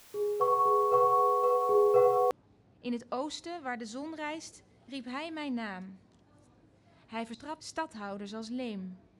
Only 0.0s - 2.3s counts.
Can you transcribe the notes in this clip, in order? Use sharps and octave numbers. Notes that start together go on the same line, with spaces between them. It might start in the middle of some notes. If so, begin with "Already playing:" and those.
G#4
B4 F#5 C#6
G#4
B4 F#5 C#6
G#4
B4 F#5 C#6
G#4
B4 F#5 C#6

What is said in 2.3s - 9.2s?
In het oosten, waar de zon rijst, riep hij mijn naam. Hij vertrapt stadhouders als leem,